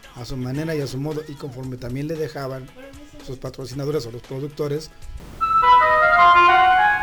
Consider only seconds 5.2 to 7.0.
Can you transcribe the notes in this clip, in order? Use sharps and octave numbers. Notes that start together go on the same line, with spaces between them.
E6
B4
D#5
F5
C6
F4
F#5
G#5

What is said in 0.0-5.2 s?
a su manera y a su modo y conforme también le dejaban sus patrocinadores o los productores